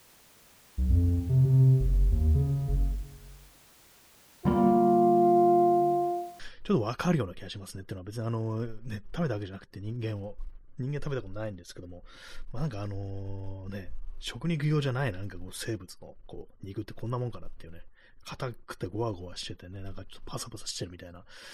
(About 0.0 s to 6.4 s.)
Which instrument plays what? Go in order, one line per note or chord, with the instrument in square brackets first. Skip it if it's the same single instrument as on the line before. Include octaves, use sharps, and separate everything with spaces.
[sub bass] B1
F2
C3
C3
F#1
D#2
C#3
F#1
[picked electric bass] D3 G3 A#3 [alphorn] F4